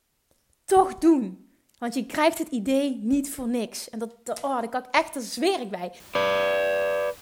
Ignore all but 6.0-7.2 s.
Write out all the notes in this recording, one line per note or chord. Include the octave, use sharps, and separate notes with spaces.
B4 D5